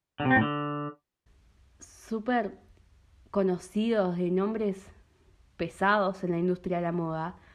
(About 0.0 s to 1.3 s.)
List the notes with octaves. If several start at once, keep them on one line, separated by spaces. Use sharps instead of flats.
D3
C3
C4
A2
D3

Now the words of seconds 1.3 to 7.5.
súper conocidos de nombres pesados en la industria de la moda